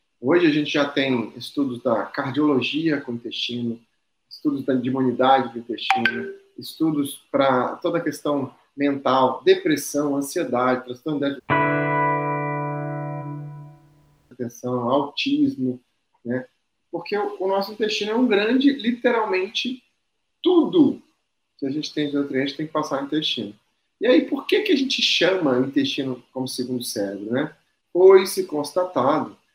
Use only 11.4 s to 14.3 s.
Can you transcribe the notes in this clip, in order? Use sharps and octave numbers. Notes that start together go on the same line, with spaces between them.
D3 E4 B4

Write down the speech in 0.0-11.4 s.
Hoje a gente já tem estudos da cardiologia com o intestino, estudos da imunidade do intestino, estudos para toda a questão mental, depressão, ansiedade, transtorno de